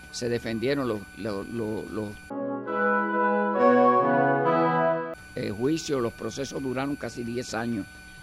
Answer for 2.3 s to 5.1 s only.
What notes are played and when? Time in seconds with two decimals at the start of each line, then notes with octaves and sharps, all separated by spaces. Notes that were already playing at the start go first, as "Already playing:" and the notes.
Already playing: B2 G#3 C#4
2.65 G#3 E4 B4
3.09 G#3 E4 B4
3.54 B2 B3 F#4 C#5
3.99 C#3 E3 B3
4.43 E3 B3 E4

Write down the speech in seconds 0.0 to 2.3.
se defendieron. Los, los, los-